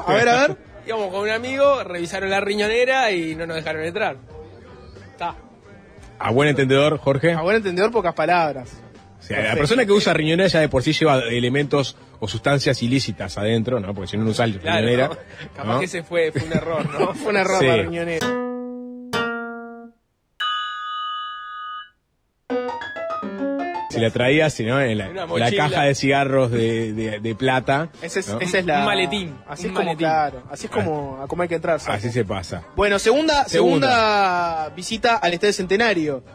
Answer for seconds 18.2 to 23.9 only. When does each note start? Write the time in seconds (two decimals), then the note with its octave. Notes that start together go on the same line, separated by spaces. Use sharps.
18.21 B3
19.13 A#3
20.40 D#6 F#6 G#6 F#7
22.50 B3
22.68 A#5
22.81 G#6
22.96 E5
23.10 D#6
23.22 G3
23.38 C#4
23.59 F4
23.74 A5